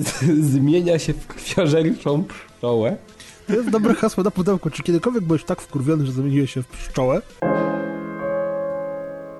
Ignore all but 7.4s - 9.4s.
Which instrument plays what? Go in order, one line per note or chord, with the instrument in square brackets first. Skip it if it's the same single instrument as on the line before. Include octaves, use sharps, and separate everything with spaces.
[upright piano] E3 G#3 C#4 C5
C#5